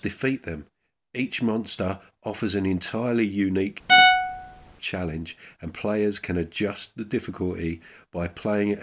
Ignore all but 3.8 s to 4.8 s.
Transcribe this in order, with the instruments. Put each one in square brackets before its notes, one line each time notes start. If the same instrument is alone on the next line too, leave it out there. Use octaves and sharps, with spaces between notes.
[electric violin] F#5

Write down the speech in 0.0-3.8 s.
defeat them. Each monster offers an entirely unique